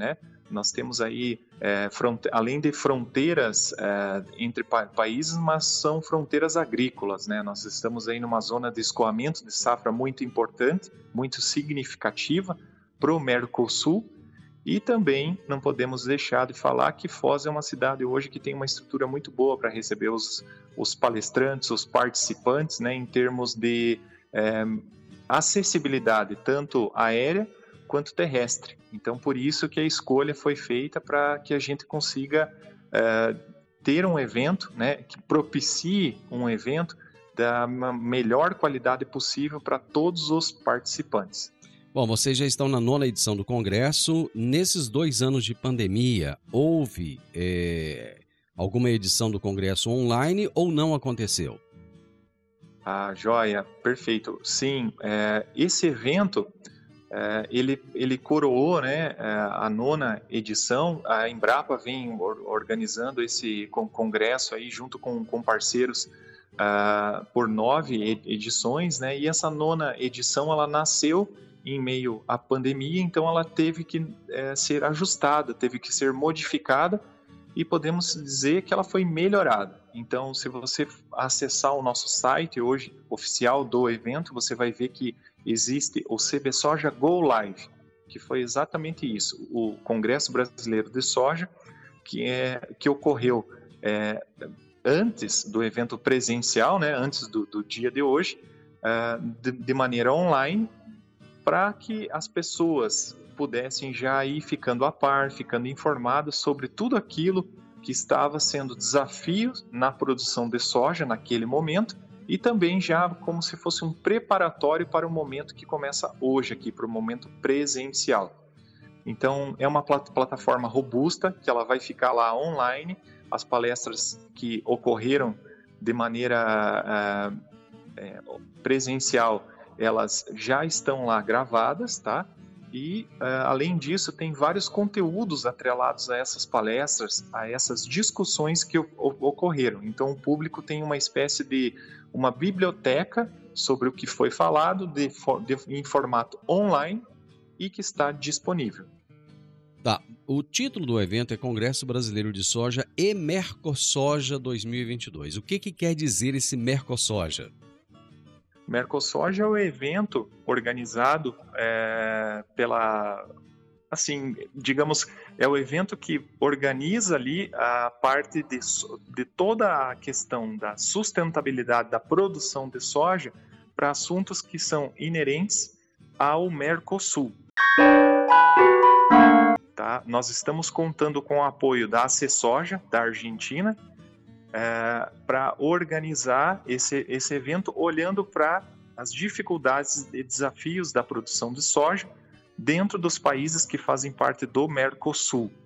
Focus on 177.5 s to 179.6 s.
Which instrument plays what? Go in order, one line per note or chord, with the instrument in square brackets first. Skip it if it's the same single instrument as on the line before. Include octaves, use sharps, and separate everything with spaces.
[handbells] C#6 G6 G#6 A#6
D4 B4 C#5 D5 G5
G#5 B5 F#6
F#4 G4 B4
B5
A3 A#3 D4 F5 F#5 C#6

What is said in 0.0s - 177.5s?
né? Nós temos aí, é, além de fronteiras é, entre pa países, mas são fronteiras agrícolas, né? Nós estamos aí numa zona de escoamento de safra muito importante, muito significativa para o Mercosul E também não podemos deixar de falar que Foz é uma cidade hoje que tem uma estrutura muito boa para receber os, os palestrantes, os participantes, né, em termos de é, acessibilidade, tanto aérea quanto terrestre. Então, por isso que a escolha foi feita para que a gente consiga é, ter um evento, né, que propicie um evento da melhor qualidade possível para todos os participantes. Bom, vocês já estão na nona edição do Congresso. Nesses dois anos de pandemia, houve é, alguma edição do Congresso online ou não aconteceu? Ah, joia, perfeito. Sim, é, esse evento é, ele, ele coroou né, é, a nona edição. A Embrapa vem organizando esse congresso aí junto com, com parceiros uh, por nove edições, né? E essa nona edição ela nasceu em meio à pandemia, então ela teve que é, ser ajustada, teve que ser modificada e podemos dizer que ela foi melhorada. Então, se você acessar o nosso site hoje oficial do evento, você vai ver que existe o CB Soja Go Live, que foi exatamente isso, o Congresso Brasileiro de Soja, que, é, que ocorreu é, antes do evento presencial, né, antes do, do dia de hoje, uh, de, de maneira online, para que as pessoas pudessem já ir ficando a par, ficando informadas sobre tudo aquilo que estava sendo desafio na produção de soja naquele momento e também já como se fosse um preparatório para o momento que começa hoje aqui, para o momento presencial. Então é uma plat plataforma robusta que ela vai ficar lá online. As palestras que ocorreram de maneira uh, presencial, elas já estão lá gravadas, tá? E, uh, além disso, tem vários conteúdos atrelados a essas palestras, a essas discussões que ocorreram. Então, o público tem uma espécie de uma biblioteca sobre o que foi falado de, de, em formato online e que está disponível. Tá. O título do evento é Congresso Brasileiro de Soja e Mercosoja 2022. O que, que quer dizer esse Mercosoja? Mercosoja é o evento organizado é, pela, assim, digamos, é o evento que organiza ali a parte de, de toda a questão da sustentabilidade da produção de soja para assuntos que são inerentes ao Mercosul.